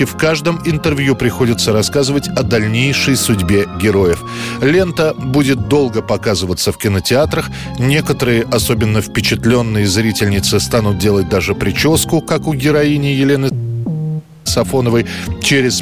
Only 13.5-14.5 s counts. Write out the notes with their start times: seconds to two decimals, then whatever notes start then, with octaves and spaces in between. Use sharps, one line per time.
13.51 A#2
13.86 D#3